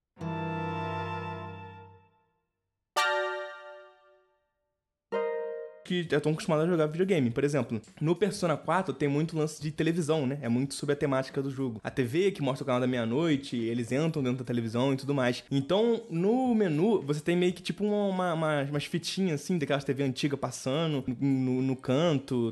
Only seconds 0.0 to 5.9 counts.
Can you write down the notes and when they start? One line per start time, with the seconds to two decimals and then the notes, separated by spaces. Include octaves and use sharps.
0.21 G2 E3 E4 F4 A#4 E5 A5
2.96 F#4 D5 A5 F6 G6 A#6
5.12 A#4 C5 D#5